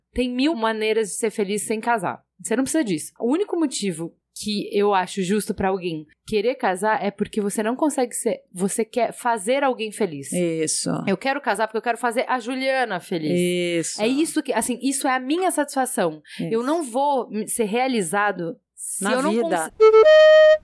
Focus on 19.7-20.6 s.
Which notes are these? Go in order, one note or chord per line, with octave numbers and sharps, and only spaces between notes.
A4
A4
D#5